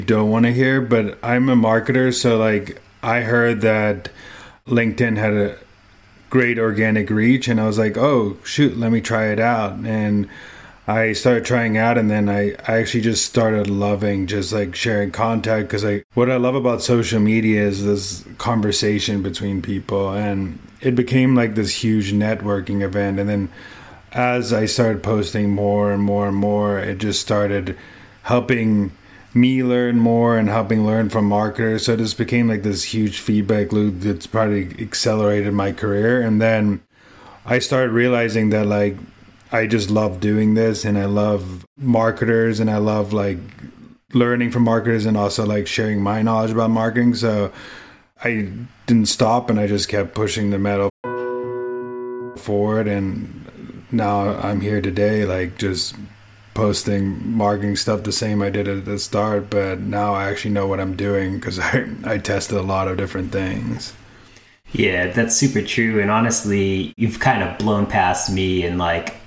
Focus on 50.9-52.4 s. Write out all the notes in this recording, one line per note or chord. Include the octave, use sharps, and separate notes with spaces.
B2 B4
B2
B2
B2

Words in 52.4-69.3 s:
forward and now I'm here today like just posting marketing stuff the same I did at the start, but now I actually know what I'm doing because I, I tested a lot of different things. Yeah, that's super true. And honestly, you've kind of blown past me and like